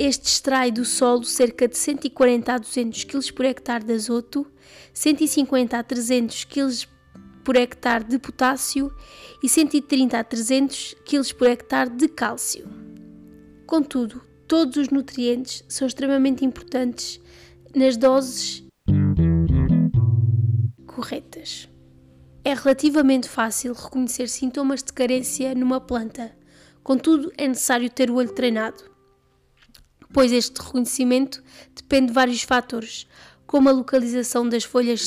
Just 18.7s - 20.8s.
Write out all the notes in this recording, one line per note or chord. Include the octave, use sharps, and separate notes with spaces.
G2 D3
E2 E3
F#1 D#2 C3
E3 G#3 B3
G#2 B2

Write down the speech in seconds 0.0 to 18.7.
este extrai do solo cerca de 140 a 200 kg por hectare de azoto, 150 a 300 kg por hectare de potássio e 130 a 300 kg por hectare de cálcio. Contudo, todos os nutrientes são extremamente importantes nas doses